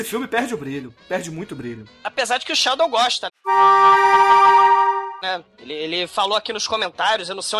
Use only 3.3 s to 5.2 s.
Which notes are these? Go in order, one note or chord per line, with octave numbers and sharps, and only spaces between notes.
G4 A#5 D6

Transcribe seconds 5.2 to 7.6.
né? Ele, ele falou aqui nos comentários, eu não sei